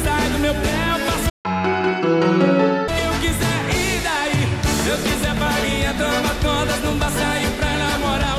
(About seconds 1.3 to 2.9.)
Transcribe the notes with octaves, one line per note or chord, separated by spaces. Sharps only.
F#2
F#4
F#4
E3
F#3
C#4
A4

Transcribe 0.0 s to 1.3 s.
sai do meu pé Eu faço